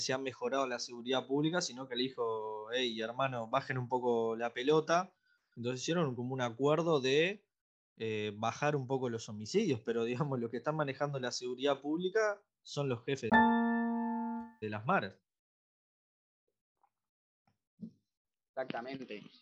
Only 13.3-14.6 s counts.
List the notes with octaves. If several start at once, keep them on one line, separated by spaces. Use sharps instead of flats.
A#3 A5 A6